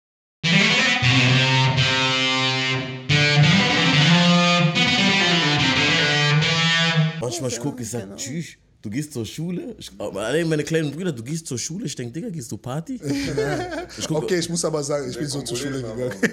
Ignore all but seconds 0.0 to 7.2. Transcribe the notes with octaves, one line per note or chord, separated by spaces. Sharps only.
E3
G3
A3
B3
C4
B3
B2
C3
B2
C3
C3
D3
F3
G3
B3
D3
E3
C3
D3
E3
F3
B3
B3
G3
G3
F3
E3
D3
C3
D3
E3
D3
E3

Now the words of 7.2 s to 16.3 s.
Manchmal ich gucke, ich sag, tschüss, du gehst zur Schule. Ich, allein meine kleinen Brüder, du gehst zur Schule, ich denke, Digga, gehst du Party? Ich guck, Okay, ich muss aber sagen, ich bin so zur Schule gegangen.